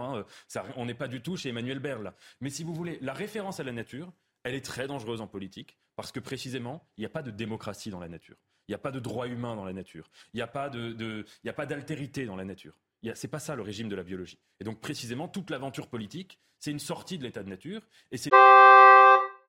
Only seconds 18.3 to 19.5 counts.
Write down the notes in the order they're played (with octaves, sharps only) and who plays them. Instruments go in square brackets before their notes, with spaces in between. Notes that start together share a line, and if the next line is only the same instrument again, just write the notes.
[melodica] G4 C5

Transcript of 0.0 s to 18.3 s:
Hein. Euh, ça, on n'est pas du tout chez Emmanuel Berle. Mais si vous voulez, la référence à la nature, elle est très dangereuse en politique parce que précisément, il n'y a pas de démocratie dans la nature. Il n'y a pas de droit humain dans la nature. Il n'y a pas d'altérité dans la nature. C'est pas ça le régime de la biologie. Et donc précisément, toute l'aventure politique, c'est une sortie de l'état de nature, et c'est